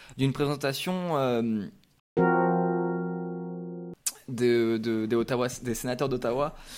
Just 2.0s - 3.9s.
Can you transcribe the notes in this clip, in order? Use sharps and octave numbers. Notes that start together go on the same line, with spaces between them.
F3 C4 F#4 A#4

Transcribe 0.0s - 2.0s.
d'une présentation euh,